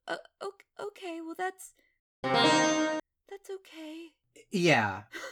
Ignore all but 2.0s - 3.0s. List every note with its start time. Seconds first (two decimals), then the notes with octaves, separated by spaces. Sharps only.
2.24 C3
2.34 A#3
2.44 D#4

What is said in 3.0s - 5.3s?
that's okay. Yeah.